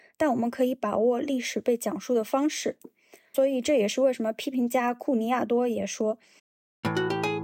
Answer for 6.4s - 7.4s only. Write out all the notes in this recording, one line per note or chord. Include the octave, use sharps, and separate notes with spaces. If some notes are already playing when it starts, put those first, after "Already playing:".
A2 E3
F#4
G4
G#4